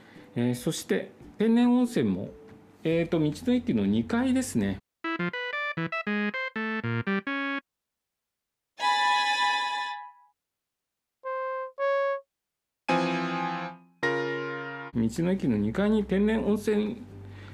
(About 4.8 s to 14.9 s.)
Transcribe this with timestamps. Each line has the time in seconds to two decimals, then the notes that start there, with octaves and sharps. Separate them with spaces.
5.04 E4
5.19 F3
5.33 B4
5.53 D5
5.77 E3
5.92 E5
6.07 G#3
6.34 C5
6.56 A3
6.84 A#2
7.07 G3
7.27 C#4
8.80 G#5 B5 A6
11.25 C5
11.79 C#5
12.89 E3 F3 C4 G#5 D#7
14.03 C#3 F4 A#4 A#6